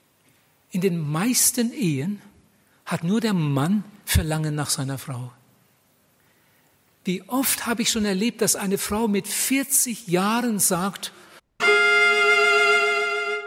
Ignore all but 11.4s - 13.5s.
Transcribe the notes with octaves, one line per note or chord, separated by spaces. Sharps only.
G#4 F5